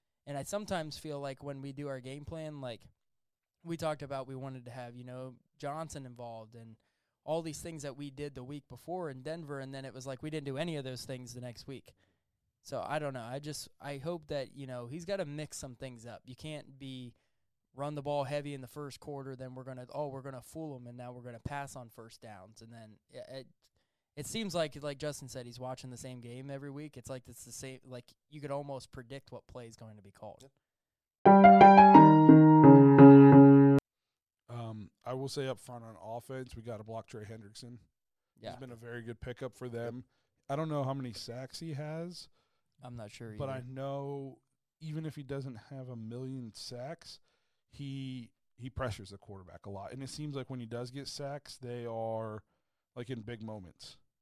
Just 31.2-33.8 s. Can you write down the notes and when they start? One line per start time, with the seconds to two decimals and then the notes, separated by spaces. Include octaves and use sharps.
31.25 G3 G5
31.44 F5
31.61 G3 G5
31.77 G#5
31.94 D#3 A#5
32.29 D#3
32.63 C#3
32.98 C#3
33.32 C#3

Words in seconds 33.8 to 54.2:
Um, I will say up front on offense, we got to block Trey Hendrickson. Yeah, He's been a very good pickup for them. I don't know how many sacks he has, I'm not sure. but I know even if he doesn't have a million sacks, he he pressures the quarterback a lot. And it seems like when he does get sacks, they are like in big moments.